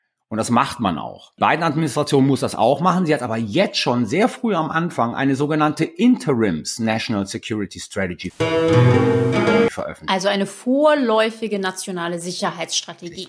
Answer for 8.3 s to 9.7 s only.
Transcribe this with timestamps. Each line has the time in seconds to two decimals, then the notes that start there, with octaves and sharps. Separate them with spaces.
8.40 E3
8.68 G#2 B2
8.91 C4 A#4
9.33 E3 F3 G#3
9.47 A#3 C#4